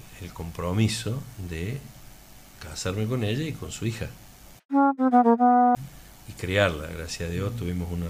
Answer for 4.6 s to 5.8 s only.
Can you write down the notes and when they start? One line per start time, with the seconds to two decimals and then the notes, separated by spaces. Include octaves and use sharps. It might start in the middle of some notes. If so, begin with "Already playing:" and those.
4.71 C#4
4.98 C4
5.12 B3
5.24 A#3
5.39 B3